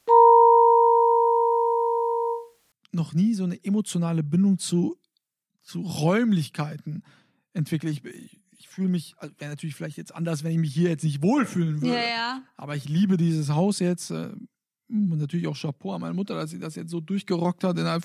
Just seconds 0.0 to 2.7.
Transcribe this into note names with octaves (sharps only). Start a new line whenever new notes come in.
A#4 A#5 B5